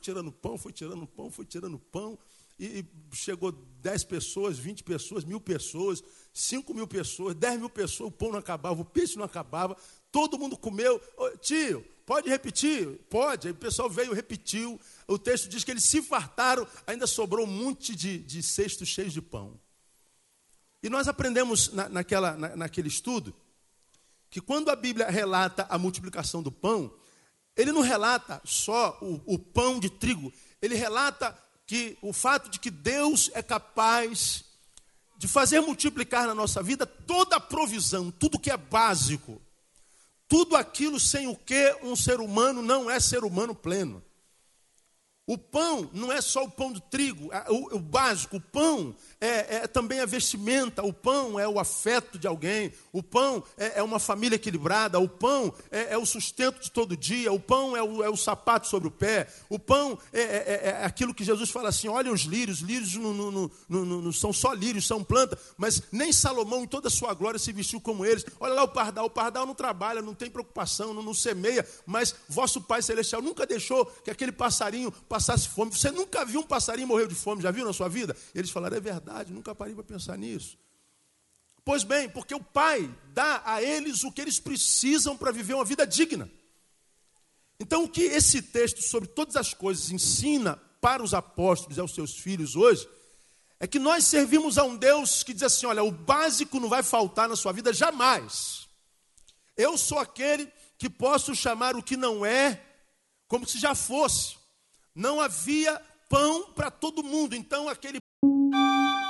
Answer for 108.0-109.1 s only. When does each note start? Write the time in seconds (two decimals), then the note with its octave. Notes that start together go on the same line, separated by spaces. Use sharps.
108.23 C#4
108.53 G5 D6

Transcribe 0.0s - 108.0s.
tirando pão, foi tirando pão, foi tirando pão. E chegou 10 pessoas, 20 pessoas, mil pessoas, 5 mil pessoas, 10 mil pessoas, o pão não acabava, o peixe não acabava, todo mundo comeu. Tio, Pode repetir? Pode. Aí o pessoal veio, repetiu. O texto diz que eles se fartaram, ainda sobrou um monte de, de cestos cheios de pão. E nós aprendemos na, naquela, na, naquele estudo que quando a Bíblia relata a multiplicação do pão, ele não relata só o, o pão de trigo, ele relata que o fato de que Deus é capaz de fazer multiplicar na nossa vida toda a provisão, tudo que é básico tudo aquilo sem o que um ser humano não é ser humano pleno. O pão não é só o pão de trigo, o, o básico, o pão é, é, também a vestimenta, o pão é o afeto de alguém, o pão é, é uma família equilibrada, o pão é, é, o sustento de todo dia, o pão é o, é o sapato sobre o pé, o pão é, é, é aquilo que Jesus fala assim: olha os lírios, lírios não, não, não, não, são só lírios, são planta, mas nem Salomão em toda a sua glória se vestiu como eles. Olha lá o pardal, o pardal não trabalha, não tem preocupação, não, não semeia, mas vosso Pai Celestial nunca deixou que aquele passarinho fome. Você nunca viu um passarinho morrer de fome, já viu na sua vida? Eles falaram: é verdade, nunca parei para pensar nisso. Pois bem, porque o Pai dá a eles o que eles precisam para viver uma vida digna. Então, o que esse texto sobre todas as coisas ensina para os apóstolos e aos seus filhos hoje, é que nós servimos a um Deus que diz assim: olha, o básico não vai faltar na sua vida jamais. Eu sou aquele que posso chamar o que não é como se já fosse. Não havia pão para todo mundo. Então, aquele